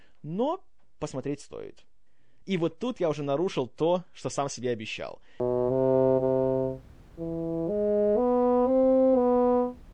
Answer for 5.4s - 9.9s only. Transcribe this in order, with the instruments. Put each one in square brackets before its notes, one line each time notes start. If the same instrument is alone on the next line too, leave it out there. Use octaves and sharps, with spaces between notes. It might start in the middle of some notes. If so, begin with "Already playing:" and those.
Already playing: [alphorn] B2
C3
C3
E3
G#3
B3
C4
B3